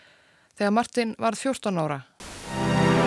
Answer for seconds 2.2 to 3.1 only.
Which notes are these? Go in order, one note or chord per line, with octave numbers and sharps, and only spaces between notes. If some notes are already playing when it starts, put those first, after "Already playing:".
E2 C3 E3 G3 A#5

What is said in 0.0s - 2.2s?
Þegar Martin varð 14 ára,